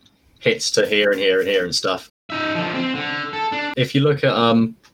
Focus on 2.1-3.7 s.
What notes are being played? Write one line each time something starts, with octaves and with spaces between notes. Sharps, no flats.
D#4 E5
D3 F3
C4
D3
A4
D4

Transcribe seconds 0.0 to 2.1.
hits to here and here and here and stuff.